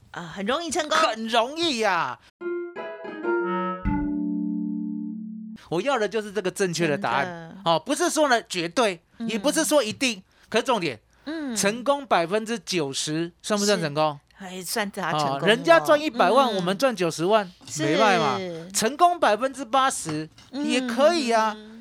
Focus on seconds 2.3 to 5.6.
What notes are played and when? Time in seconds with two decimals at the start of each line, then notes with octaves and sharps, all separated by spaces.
2.41 F4
2.76 G#4 B4 E5
3.04 D#4 G#4
3.23 F4 A#4 A#5
3.42 F#3
3.85 F#3 A3 D4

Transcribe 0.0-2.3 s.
啊，很容易成功，很容易呀。